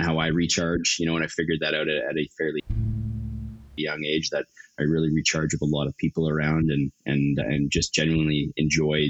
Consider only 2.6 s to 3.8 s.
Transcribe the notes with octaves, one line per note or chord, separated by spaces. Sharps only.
C#2 A2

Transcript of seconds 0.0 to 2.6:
of how i recharge you know and i figured that out at, at, a fairly